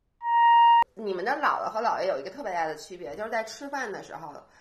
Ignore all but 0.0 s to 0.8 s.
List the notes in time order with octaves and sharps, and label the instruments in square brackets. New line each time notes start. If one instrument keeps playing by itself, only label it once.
[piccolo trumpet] A#5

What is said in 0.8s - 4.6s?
你们的姥姥和姥爷有一个特别大的区别，就是在吃饭的时候，